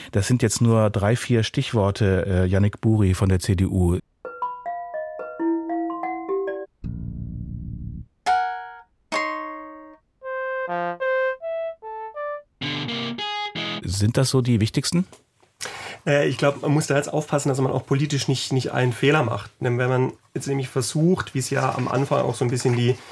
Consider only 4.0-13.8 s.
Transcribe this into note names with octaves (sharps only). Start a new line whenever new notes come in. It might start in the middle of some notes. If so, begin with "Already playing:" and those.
B4
B5
F5
D#5
B4
E4
F5
C6
F#5
G4
D5
D1 A#1
A#4 F#5 G#5
D#4 C#5 C6
C5
F3
C5
E5
A4
D5
B2 D3
C3 A#3
G#4
E3 G#3